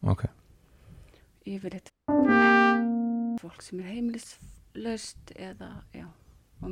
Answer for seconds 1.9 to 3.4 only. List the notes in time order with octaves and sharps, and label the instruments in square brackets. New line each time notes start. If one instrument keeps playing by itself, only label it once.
[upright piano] D4
C4
[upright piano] A#3 [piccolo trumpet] G4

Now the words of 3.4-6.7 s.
fólk sem er heimilislaust eða, já, og